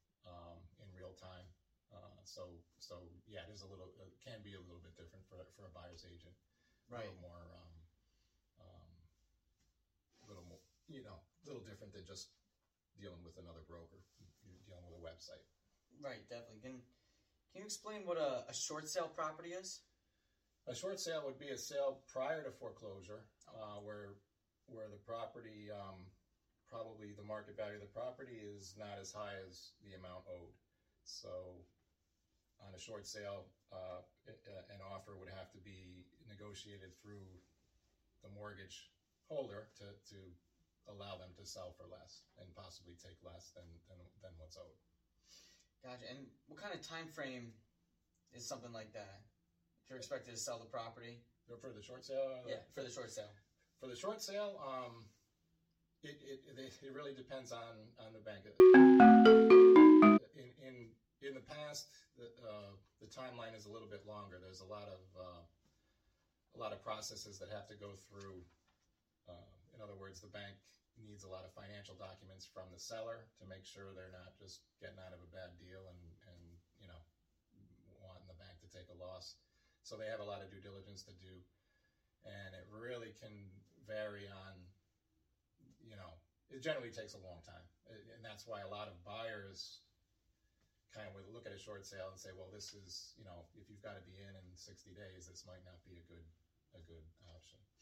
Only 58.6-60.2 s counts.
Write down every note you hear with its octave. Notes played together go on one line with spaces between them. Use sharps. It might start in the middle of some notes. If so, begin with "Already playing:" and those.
Already playing: F#4
C4
A3
A4
F#4
D#4
G#3